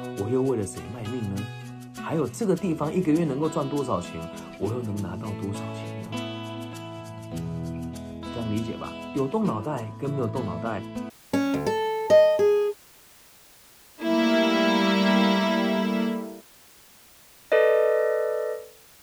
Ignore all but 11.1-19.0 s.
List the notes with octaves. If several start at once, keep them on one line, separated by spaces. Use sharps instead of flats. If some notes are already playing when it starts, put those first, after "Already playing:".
C#4
D2
A4
D#5
G#4
G3 A3 A#3 E4
A4 B4 D5 D#5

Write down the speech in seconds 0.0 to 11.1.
我又为了谁卖命呢？还有这个地方一个月能够赚多少钱？我又能拿到多少钱呢？这样理解吧？有动脑袋跟没有动脑袋